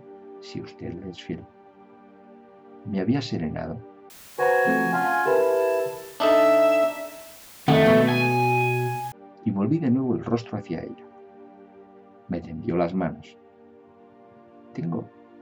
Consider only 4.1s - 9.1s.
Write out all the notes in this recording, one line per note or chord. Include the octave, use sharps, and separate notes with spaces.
F#4 B4 C5 G#5 A#5
F3 A3 C4
C#4 F4 F5 F#5 G#5 A5
E4 G4 A#4 B4 A5
D4 D#4 A4 E5
F2 D#3 A3 F#5
B2
G#5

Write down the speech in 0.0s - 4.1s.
si usted le es fiel. Me había serenado